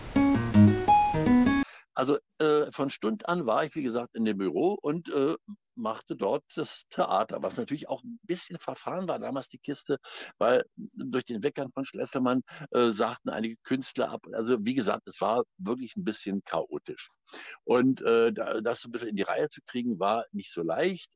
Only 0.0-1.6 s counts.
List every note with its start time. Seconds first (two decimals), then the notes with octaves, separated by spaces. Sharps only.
0.16 C#4
0.34 A#2
0.54 G#2
0.67 F#4
0.88 G#5
1.14 D#3
1.26 B3
1.46 C#4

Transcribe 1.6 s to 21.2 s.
Also äh, von Stund an war ich, wie gesagt, in dem Büro und äh, machte dort das Theater, was natürlich auch ein bisschen verfahren war damals die Kiste, weil durch den Weggang von Schlesselmann äh, sagten einige Künstler ab. Also wie gesagt, es war wirklich ein bisschen chaotisch. Und äh, da, das ein bisschen in die Reihe zu kriegen, war nicht so leicht.